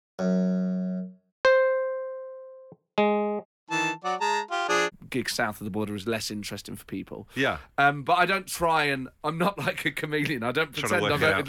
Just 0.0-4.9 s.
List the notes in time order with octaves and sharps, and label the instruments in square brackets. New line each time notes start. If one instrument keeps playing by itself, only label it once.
[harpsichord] F#2
[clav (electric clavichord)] C5
G#3
[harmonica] D#3 E3 A5
F#3 F#4 D5
G#3 A5 A#5
F4 G4
F3 D4 G#4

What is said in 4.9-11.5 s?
gigs south of the border is less interesting for people. Yeah. Um, but I don't try and I'm not like a chameleon. I don't pretend I it voted out.